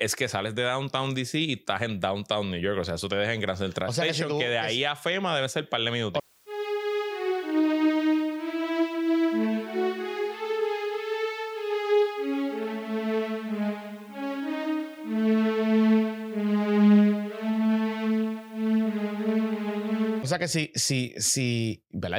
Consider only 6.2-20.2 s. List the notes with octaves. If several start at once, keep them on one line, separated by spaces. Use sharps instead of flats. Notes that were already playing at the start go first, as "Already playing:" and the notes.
G#4
G#4
F#4
D#4
E4
E4
A3
F#4
G#4
A4
G#4
A4
G#4
C#4
A3
A3
G#3
C#4
D#4
A3
G#3
A3
A3
A3
G#3
A3
G#3
A3